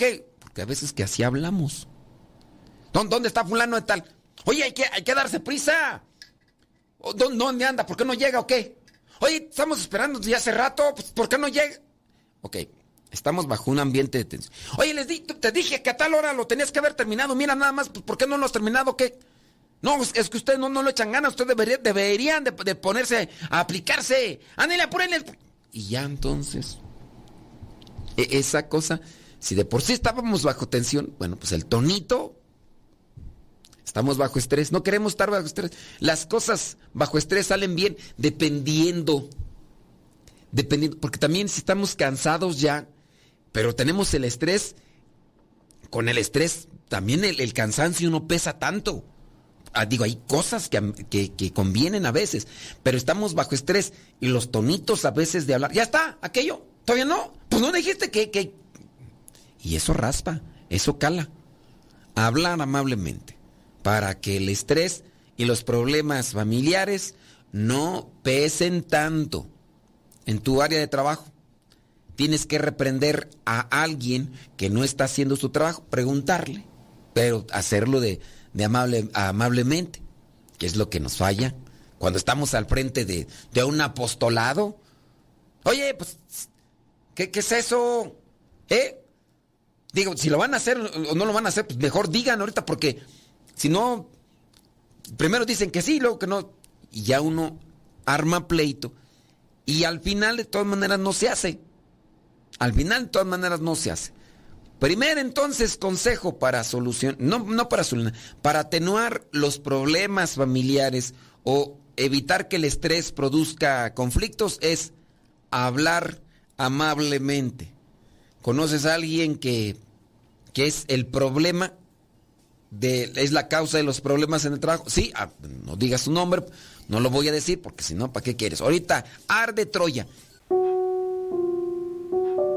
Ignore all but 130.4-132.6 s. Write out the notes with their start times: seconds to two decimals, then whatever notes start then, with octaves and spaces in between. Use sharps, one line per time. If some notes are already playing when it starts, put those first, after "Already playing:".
130.51 F#4
131.31 F4
132.12 F#4
132.38 D5